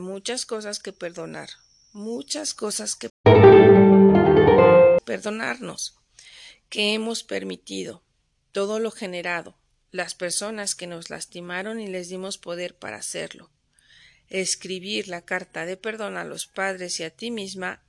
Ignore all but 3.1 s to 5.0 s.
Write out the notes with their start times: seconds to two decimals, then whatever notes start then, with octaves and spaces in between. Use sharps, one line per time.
3.26 A2 A#4
3.35 A4
3.43 A2 G4
3.52 A4
3.59 G3
3.75 G3
3.92 G3
4.09 D#2
4.15 F4
4.25 D#2 G4
4.36 A4
4.42 D3
4.47 A#4
4.58 F3 C5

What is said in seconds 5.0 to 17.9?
perdonarnos, que hemos permitido, todo lo generado, las personas que nos lastimaron y les dimos poder para hacerlo. Escribir la carta de perdón a los padres y a ti misma